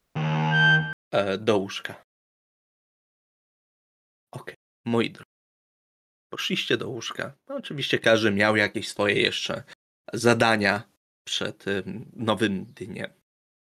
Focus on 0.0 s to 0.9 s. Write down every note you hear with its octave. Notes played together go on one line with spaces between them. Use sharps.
D#2
G6